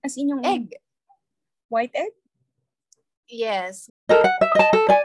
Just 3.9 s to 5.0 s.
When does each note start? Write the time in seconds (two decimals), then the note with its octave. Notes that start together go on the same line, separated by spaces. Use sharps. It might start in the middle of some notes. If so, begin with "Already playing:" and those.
4.09 A4 A#4 D#5
4.24 F#5
4.41 E5
4.55 D#5 A5
4.73 A4
4.89 D5 G#5